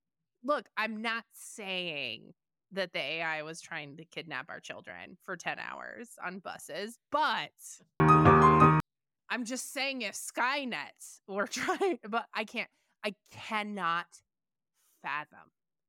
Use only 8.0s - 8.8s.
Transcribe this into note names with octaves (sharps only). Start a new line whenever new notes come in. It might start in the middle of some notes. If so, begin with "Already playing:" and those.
Already playing: D#2 D#3
D#6
D#2 D#3 D6
C6
D#3 D#6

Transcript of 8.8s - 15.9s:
i'm just saying if skynet were trying but i can't i cannot fathom